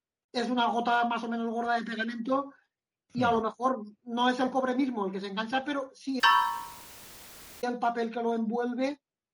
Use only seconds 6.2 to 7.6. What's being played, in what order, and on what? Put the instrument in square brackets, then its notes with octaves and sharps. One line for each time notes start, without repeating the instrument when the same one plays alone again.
[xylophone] A#5 B5 C#6 E6 G6 A6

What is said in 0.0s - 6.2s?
es una gota más o menos gorda de pegamento y a lo mejor no es el cobre mismo el que se engancha, pero sí